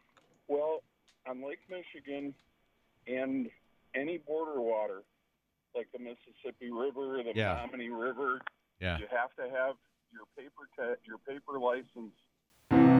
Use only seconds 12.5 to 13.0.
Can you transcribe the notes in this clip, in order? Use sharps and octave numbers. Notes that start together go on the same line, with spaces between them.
C2 C3 E3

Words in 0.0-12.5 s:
Well, on Lake Michigan and any border water, like the Mississippi River, the Yeah. Menominee River, Yeah. you have to have your paper ta- your paper license